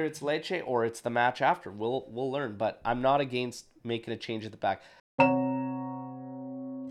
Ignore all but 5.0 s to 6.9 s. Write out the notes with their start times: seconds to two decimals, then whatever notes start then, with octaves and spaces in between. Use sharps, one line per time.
5.18 C3 C#5 F#5 A#5 E7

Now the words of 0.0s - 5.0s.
it's Lecce or it's the match after. We'll we'll learn. But I'm not against making a change at the back.